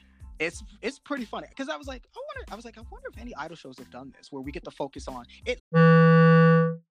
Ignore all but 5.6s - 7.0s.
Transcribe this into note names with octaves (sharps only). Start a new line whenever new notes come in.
E3